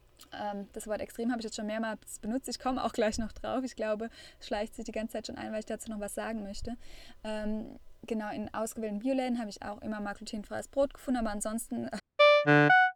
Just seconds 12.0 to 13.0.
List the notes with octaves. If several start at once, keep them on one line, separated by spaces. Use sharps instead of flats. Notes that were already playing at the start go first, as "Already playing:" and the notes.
D5
D3
F#5